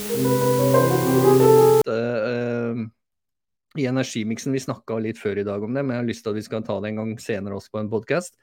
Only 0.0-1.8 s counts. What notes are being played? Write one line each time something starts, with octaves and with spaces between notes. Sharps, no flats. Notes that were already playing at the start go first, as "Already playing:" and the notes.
Already playing: G#3
A#4
C3
B4
C3 B4
C3 C#5
C5
E3
F#4
C3 G4
G4
C3 G#4
A4
F3
G#4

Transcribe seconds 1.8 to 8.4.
Uh, uh, i energimiksen. Vi snakka litt før i dag om det, men jeg har lyst til at vi skal ta det en gang senere også på en podkast.